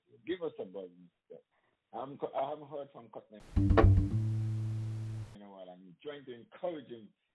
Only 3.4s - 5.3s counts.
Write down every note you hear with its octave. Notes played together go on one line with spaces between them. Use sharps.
G2
G2
A2
G2
G2
A2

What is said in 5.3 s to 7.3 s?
in a while. I'm trying to encourage him